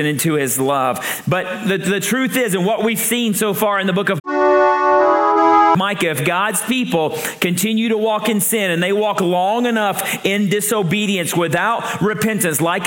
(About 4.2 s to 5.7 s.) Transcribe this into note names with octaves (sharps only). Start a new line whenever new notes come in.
D4 F#4
E4 G#4
E4 G#4